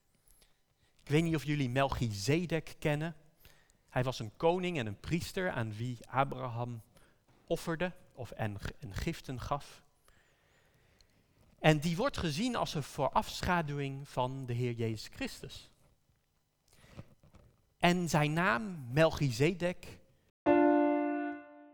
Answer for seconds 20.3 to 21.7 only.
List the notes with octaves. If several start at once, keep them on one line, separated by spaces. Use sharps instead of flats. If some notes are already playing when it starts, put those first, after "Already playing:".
D4 F4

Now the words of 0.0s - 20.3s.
Ik weet niet of jullie Melchizedek kennen. Hij was een koning en een priester aan wie Abraham offerde of en, en giften gaf. En die wordt gezien als een voorafschaduwing van de Heer Jezus Christus. En zijn naam, Melchizedek,